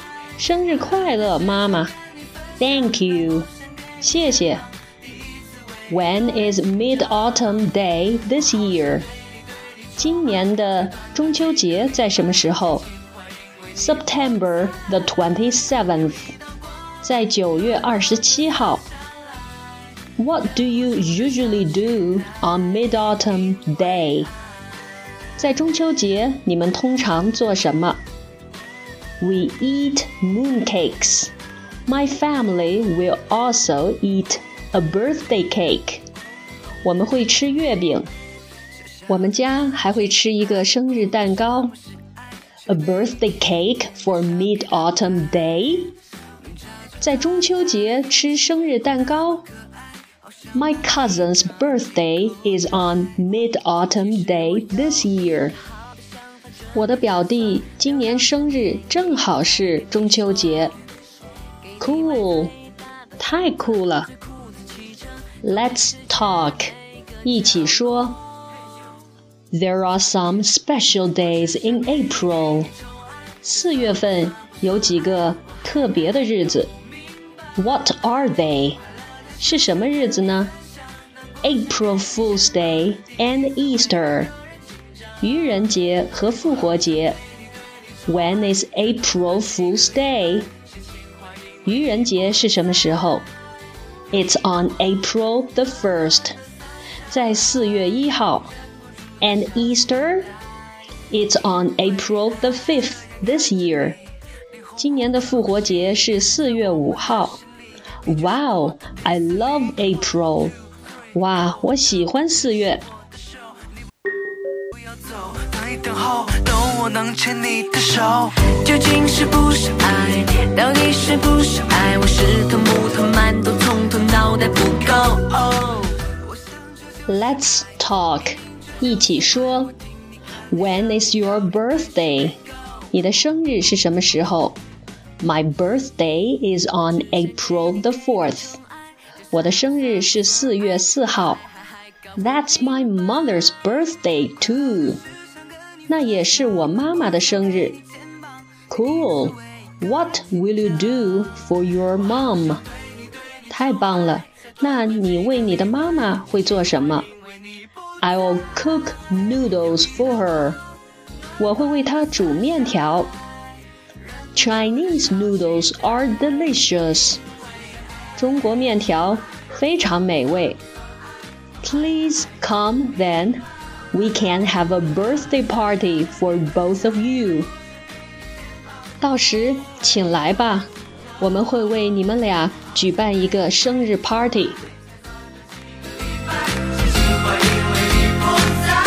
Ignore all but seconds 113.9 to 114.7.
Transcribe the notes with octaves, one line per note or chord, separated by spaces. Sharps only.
G4 A#6
G4
C#5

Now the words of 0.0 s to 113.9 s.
生日快乐，妈妈。Thank you. 谢谢。When is Mid Autumn Day this year? 今年的中秋节在什么时候？September the twenty seventh，在九月二十七号。What do you usually do on Mid Autumn Day？在中秋节，你们通常做什么？We eat mooncakes. My family will also eat a birthday cake. 我们会吃月饼。我们家还会吃一个生日蛋糕。a birthday cake for Mid Autumn Day？在中秋节吃生日蛋糕？My cousin's birthday is on Mid Autumn Day this year。我的表弟今年生日正好是中秋节。Cool，太酷了。Let's talk，一起说。there are some special days in April. 四月份有几个特别的日子。What are they? 是什么日子呢？April Fool's Day and Easter. 愚人节和复活节。When is April Fool's Day? 愚人节是什么时候？It's on April the first. 在四月一号。and Easter? It's on April the 5th this year. 今年的复活节是四月五号。Wow, I love April. 哇，我喜欢四月。